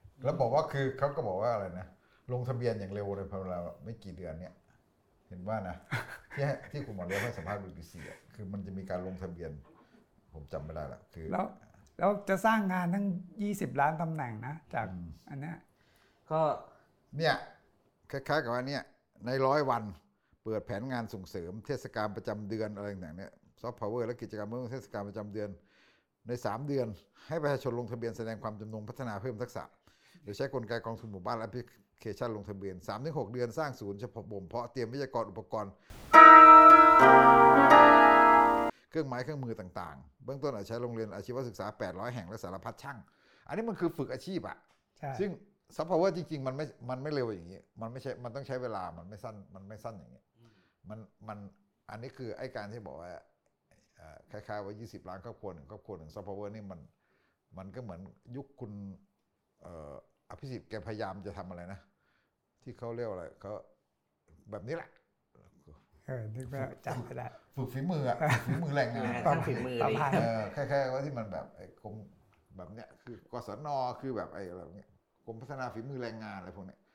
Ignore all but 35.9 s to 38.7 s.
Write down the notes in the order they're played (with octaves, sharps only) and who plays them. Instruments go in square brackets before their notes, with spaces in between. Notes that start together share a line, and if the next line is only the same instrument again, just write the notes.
[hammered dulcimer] D#4 E4 A#4 [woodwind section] E6
[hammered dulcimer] E4
C3 A#3 G4
[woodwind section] C#4
[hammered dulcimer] D4 G#4 A#5 [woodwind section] E5 G#5